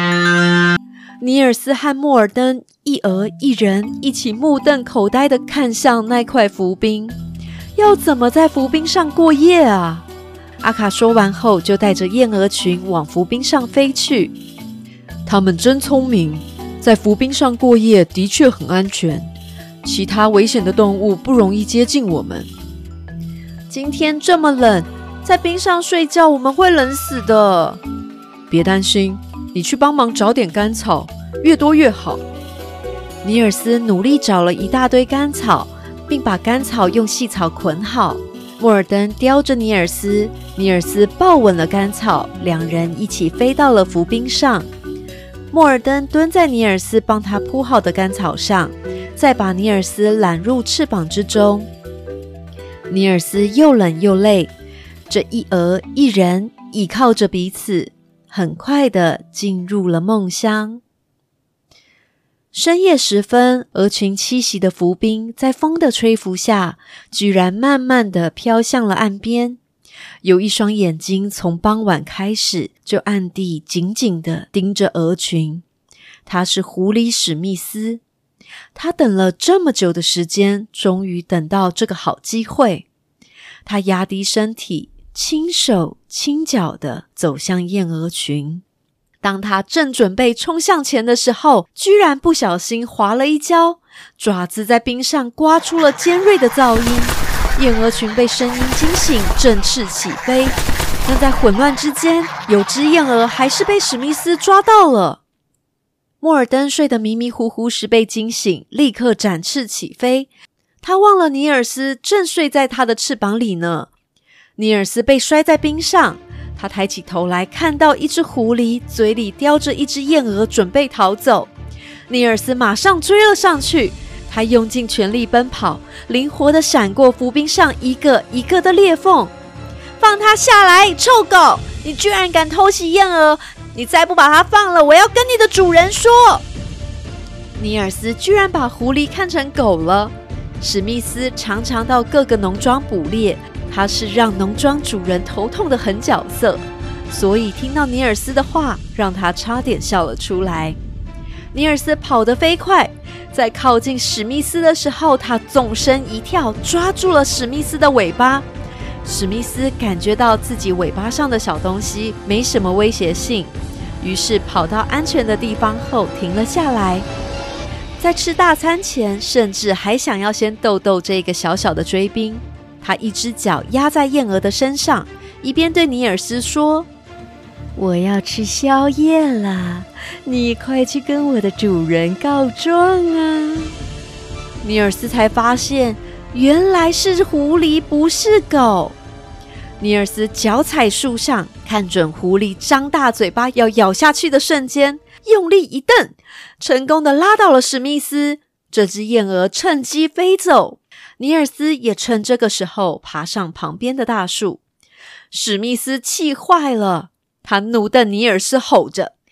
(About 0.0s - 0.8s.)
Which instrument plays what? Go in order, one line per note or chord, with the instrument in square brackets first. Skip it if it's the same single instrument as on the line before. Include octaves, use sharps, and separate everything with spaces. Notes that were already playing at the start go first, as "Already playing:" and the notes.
Already playing: [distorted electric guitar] F3
[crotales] A6
G6
F6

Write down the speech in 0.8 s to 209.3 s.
尼尔斯和莫尔登一鹅一人一起目瞪口呆的看向那块浮冰。要怎么在浮冰上过夜啊？阿卡说完后，就带着燕鹅群往浮冰上飞去。他们真聪明，在浮冰上过夜的确很安全，其他危险的动物不容易接近我们。今天这么冷，在冰上睡觉我们会冷死的。别担心，你去帮忙找点干草，越多越好。尼尔斯努力找了一大堆干草。并把干草用细草捆好。莫尔登叼着尼尔斯，尼尔斯抱稳了干草，两人一起飞到了浮冰上。莫尔登蹲在尼尔斯帮他铺好的干草上，再把尼尔斯揽入翅膀之中。尼尔斯又冷又累，这一鹅一人倚靠着彼此，很快的进入了梦乡。深夜时分，鹅群栖息的浮冰在风的吹拂下，居然慢慢的飘向了岸边。有一双眼睛从傍晚开始就暗地紧紧的盯着鹅群。它是狐狸史密斯。他等了这么久的时间，终于等到这个好机会。他压低身体，轻手轻脚的走向燕鹅群。当他正准备冲向前的时候，居然不小心滑了一跤，爪子在冰上刮出了尖锐的噪音。燕鹅群被声音惊醒，振翅起飞。但在混乱之间，有只燕鹅还是被史密斯抓到了。莫尔登睡得迷迷糊糊时被惊醒，立刻展翅起飞。他忘了尼尔斯正睡在他的翅膀里呢。尼尔斯被摔在冰上。他抬起头来，看到一只狐狸嘴里叼着一只燕鹅，准备逃走。尼尔斯马上追了上去，他用尽全力奔跑，灵活的闪过浮冰上一个一个的裂缝。放他下来，臭狗！你居然敢偷袭燕儿！你再不把它放了，我要跟你的主人说。尼尔斯居然把狐狸看成狗了。史密斯常常到各个农庄捕猎。他是让农庄主人头痛的狠角色，所以听到尼尔斯的话，让他差点笑了出来。尼尔斯跑得飞快，在靠近史密斯的时候，他纵身一跳，抓住了史密斯的尾巴。史密斯感觉到自己尾巴上的小东西没什么威胁性，于是跑到安全的地方后停了下来。在吃大餐前，甚至还想要先逗逗这个小小的追兵。他一只脚压在燕鹅的身上，一边对尼尔斯说：“我要吃宵夜了，你快去跟我的主人告状啊！”尼尔斯才发现，原来是狐狸，不是狗。尼尔斯脚踩树上，看准狐狸张大嘴巴要咬下去的瞬间，用力一蹬，成功的拉到了史密斯。这只燕鹅趁机飞走。尼尔斯也趁这个时候爬上旁边的大树。史密斯气坏了，他怒瞪尼尔斯，吼着